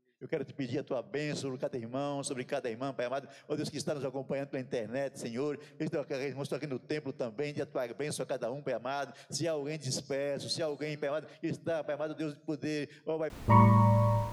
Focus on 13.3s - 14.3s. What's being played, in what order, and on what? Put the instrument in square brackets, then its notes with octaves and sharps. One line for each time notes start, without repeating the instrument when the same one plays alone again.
[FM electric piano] A2 G3 D5 A#5 B5 C#6